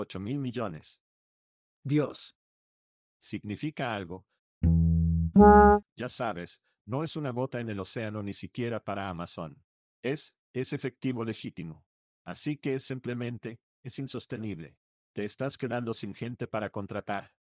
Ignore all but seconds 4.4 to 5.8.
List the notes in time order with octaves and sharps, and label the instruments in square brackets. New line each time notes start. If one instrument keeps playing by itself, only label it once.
[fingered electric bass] E2 E3
[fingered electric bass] C#2 G3 [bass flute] G#3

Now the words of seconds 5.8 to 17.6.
ya sabes, no es una gota en el océano ni siquiera para Amazon. Es, es efectivo legítimo. Así que es simplemente, es insostenible. Te estás quedando sin gente para contratar.